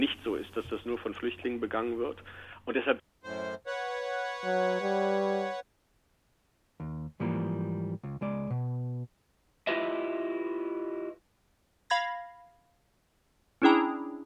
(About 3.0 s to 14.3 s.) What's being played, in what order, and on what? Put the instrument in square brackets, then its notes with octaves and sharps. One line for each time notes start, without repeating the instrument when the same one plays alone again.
[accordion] F#2 A2 C5
B4 C#5 F#5
[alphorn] F#3
G3
[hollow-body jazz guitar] D#2
G#2 E3 F3 G3 A#3
C#2
C#2 G#3 D5
B2
[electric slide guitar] E4 F4 G4 B4 D#5 E5
[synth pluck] F5 B5 G#6 A#6
C#4 D4 E4 G#4 G5 A#5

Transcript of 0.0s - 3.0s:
nicht so ist, dass das nur von Flüchtlingen begangen wird. Und deshalb